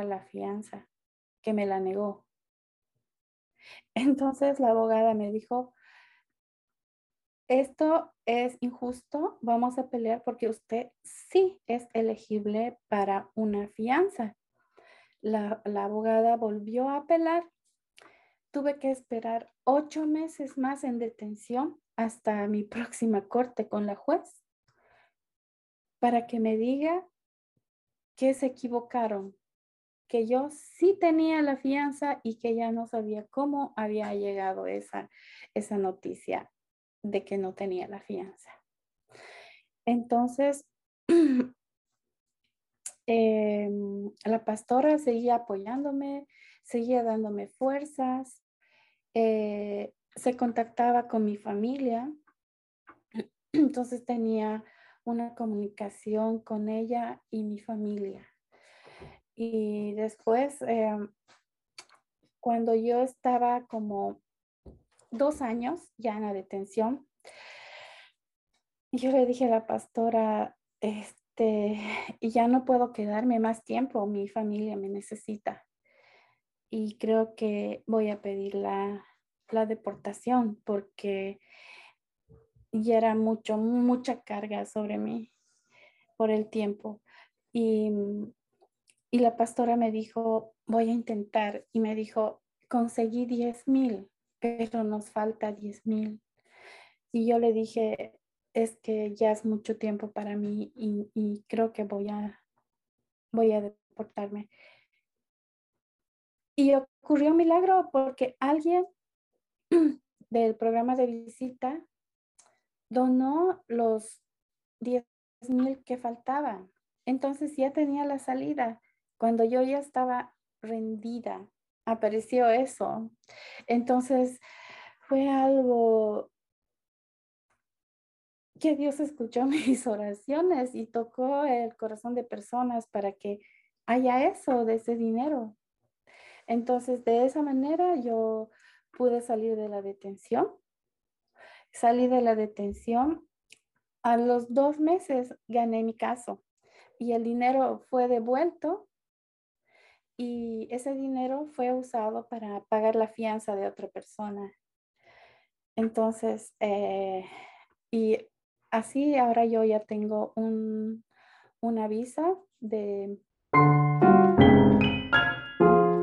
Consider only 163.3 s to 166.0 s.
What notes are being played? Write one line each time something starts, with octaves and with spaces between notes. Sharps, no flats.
D3 C6 C7
G3 F4 F#4
F1 G#2 C#3 G5 B6 G7
D#7 F#7
F6 G#6 F7
F3 F4 G#4